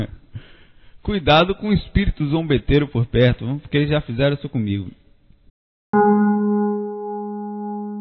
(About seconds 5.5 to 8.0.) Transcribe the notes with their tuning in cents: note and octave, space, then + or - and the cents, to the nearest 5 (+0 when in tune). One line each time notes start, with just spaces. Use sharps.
G#3 +0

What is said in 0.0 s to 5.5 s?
cuidado com o espírito zombeteiro por perto, porque eles já fizeram isso comigo.